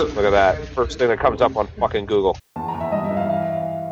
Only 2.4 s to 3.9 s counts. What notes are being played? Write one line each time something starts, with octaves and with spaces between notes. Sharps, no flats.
E2 A5
A#5
E2
E5
G2 D#5
E5
E3
F5
F5